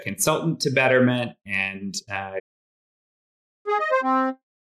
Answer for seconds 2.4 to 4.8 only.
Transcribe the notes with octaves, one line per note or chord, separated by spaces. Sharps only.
G#4
D#5
C5
C4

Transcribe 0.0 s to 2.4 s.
consultant to Betterment, and uh,